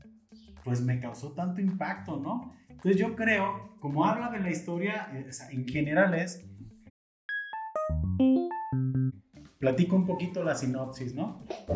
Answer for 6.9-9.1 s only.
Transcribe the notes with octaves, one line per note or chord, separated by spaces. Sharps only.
G#6
A5
D#5
D#2
F#2
C4
F4
A5
C3
C3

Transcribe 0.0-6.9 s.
pues me causó tanto impacto, ¿no? Entonces yo creo, como habla de la historia, eh, en general es,